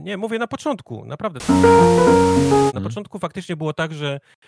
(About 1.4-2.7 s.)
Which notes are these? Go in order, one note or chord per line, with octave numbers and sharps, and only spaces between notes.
F#2
A#4
F3
B4
F#2 A#4
C#3
G#4